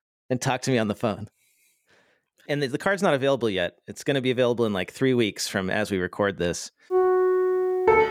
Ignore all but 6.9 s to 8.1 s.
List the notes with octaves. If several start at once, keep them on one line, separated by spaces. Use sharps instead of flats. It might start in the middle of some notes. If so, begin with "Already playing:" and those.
Already playing: F#4
A4